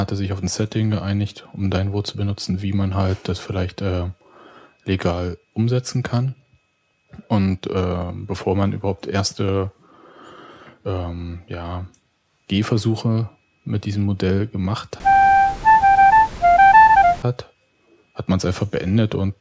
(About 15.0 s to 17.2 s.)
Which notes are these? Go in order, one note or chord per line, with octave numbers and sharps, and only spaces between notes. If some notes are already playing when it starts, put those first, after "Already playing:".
G5
A5
G5
G5
A5
F5
G5
A5
A5
G5
F5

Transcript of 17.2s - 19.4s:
hat, hat man es einfach beendet und